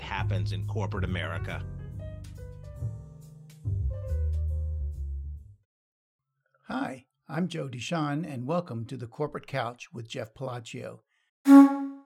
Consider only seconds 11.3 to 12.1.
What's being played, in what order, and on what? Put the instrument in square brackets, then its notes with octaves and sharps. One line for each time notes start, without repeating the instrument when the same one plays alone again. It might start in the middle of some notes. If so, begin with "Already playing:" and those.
[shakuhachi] C#4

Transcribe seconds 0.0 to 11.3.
happens in corporate America. Hi. I'm Joe Deshawn, and welcome to the Corporate Couch with Jeff Palacio.